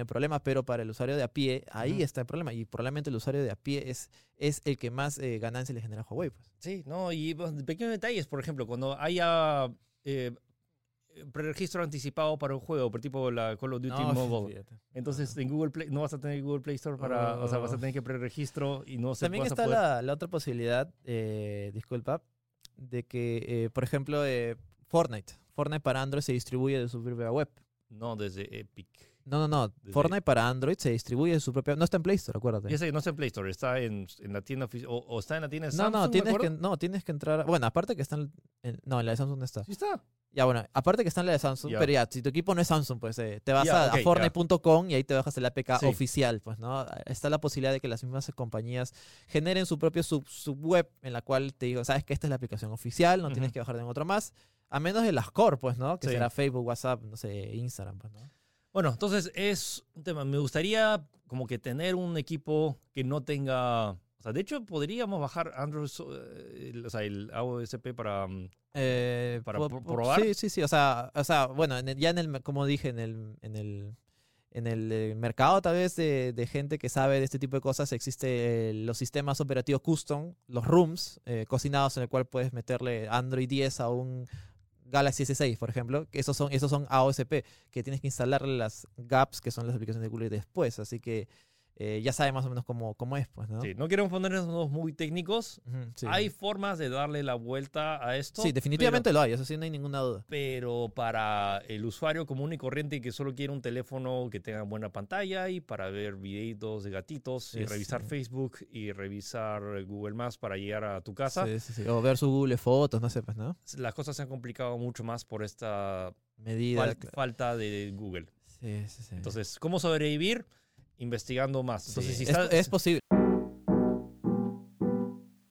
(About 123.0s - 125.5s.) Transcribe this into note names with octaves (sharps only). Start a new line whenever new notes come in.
B1 B2 G3
B1 B2 G3
A#2 G3 B3
A#2 G3 B3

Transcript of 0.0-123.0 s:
problema, pero para el usuario de a pie, ahí está el problema. Y probablemente el usuario de a pie es, es el que más eh, ganancia le genera a Huawei. Pues. Sí, no, y pues, pequeños detalles, por ejemplo, cuando haya eh, preregistro anticipado para un juego, por tipo la Call of Duty No, Mobile, fíjate. entonces en Google Play no vas a tener Google Play Store para, o sea, vas a tener que preregistro y no se También vas a está poder- la, la otra posibilidad, eh, disculpa, de que, eh, por ejemplo, eh, Fortnite. Fortnite para Android se distribuye de su propia web. No, desde Epic. No, no, no. Desde- Fortnite para Android se distribuye de su propia... No está en Play Store, acuérdate. Sé no está en Play Store, está en, en la tienda o, o está en la tienda de no, Samsung, no, ¿me tienes que, no, tienes que entrar... Bueno, aparte que está en... en- no, en la de Samsung no está. Sí está. Ya, bueno, aparte que está en la de Samsung, pero ya, si tu equipo no es Samsung, pues eh, te vas a, a ok, ya. fortnite.com y ahí te bajas el APK Sí. oficial, pues, ¿no? Está la posibilidad de que las mismas compañías generen su propio sub, subweb en la cual te digo, sabes que esta es la aplicación oficial, no tienes que bajar de otro más, a menos de las core, pues, ¿no? Que Sí. será Facebook, WhatsApp, no sé, Instagram, pues, ¿no? Bueno, entonces es un tema. Me gustaría como que tener un equipo que no tenga. O sea, de hecho, podríamos bajar Android, eh, o sea, el AOSP para. Eh, ¿Para po- probar? Sí, sí, sí. O sea, o sea bueno, en el- ya en el, como dije, en el, en el, en el eh, mercado tal vez de, de gente que sabe de este tipo de cosas, existe eh, los sistemas operativos custom, los rooms, eh, cocinados en el cual puedes meterle Android 10 a un Galaxy S6, por ejemplo. Que esos son, esos son AOSP, que tienes que instalarle las gaps, que son las aplicaciones de Google después. Así que eh, ya sabes más o menos cómo, cómo es, pues, ¿no? Sí, no queremos ponernos muy técnicos. Sí. Hay formas de darle la vuelta a esto. Sí, definitivamente lo hay, eso sí, no hay ninguna duda. Pero para el usuario común y corriente que solo quiere un teléfono que tenga buena pantalla y para ver videitos de gatitos y revisar sí. Facebook y revisar Google Maps para llegar a tu casa, Sí, sí, sí. O ver su Google Fotos, no sé, pues, ¿no? las cosas se han complicado mucho más por esta Medida. fal- claro. falta de Google. Sí, sí, sí. Entonces, ¿cómo sobrevivir? Investigando más. Entonces, Sí, si es, está- es posible.